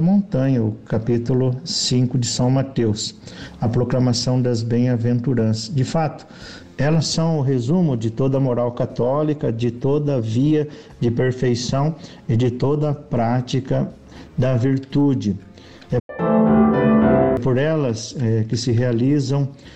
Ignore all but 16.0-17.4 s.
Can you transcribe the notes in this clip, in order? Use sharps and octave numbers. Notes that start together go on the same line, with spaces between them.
D5
E3 A3 A4 C5
D2 G4 B4
D3 A3 B4 D5
C2 C4 E4